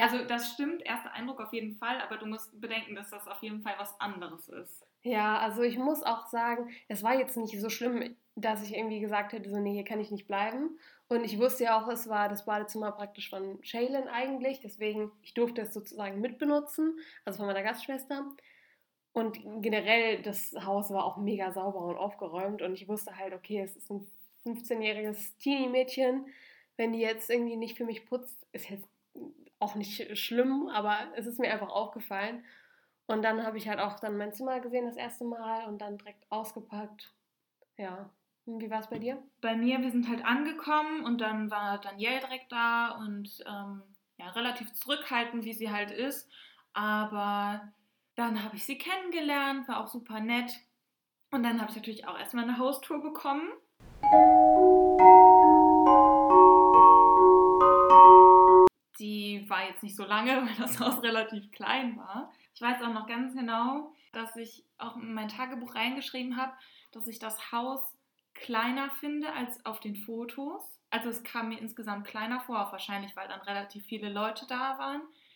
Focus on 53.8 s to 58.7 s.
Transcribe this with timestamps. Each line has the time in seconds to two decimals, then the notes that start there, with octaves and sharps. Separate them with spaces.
54.03 G#5
54.12 D#4 D#5 F#5
54.56 F#4
54.99 F#4 F#5 A#5
55.43 D#4
55.86 C#5 G#5 C6
56.30 F#4 A#5 C#6
56.74 A#4 A#5 C#6
57.17 F#4
57.60 C#5 C6 D#6
57.90 A#5 C#6
58.04 F#4
58.48 F#4